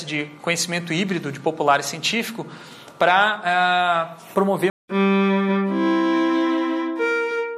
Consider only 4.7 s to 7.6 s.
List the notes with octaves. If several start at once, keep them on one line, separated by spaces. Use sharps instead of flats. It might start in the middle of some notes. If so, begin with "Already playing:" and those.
G3
C4 E4
A#4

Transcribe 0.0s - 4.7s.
de conhecimento híbrido de popular e científico para uh, é, promover